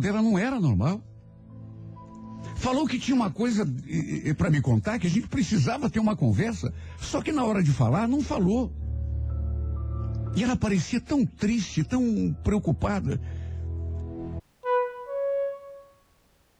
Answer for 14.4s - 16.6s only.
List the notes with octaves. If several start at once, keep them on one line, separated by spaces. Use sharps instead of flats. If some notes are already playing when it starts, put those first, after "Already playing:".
B4
C#5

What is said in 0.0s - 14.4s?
dela não era normal. Falou que tinha uma coisa para me contar, que a gente precisava ter uma conversa, só que na hora de falar não falou. E ela parecia tão triste, tão preocupada.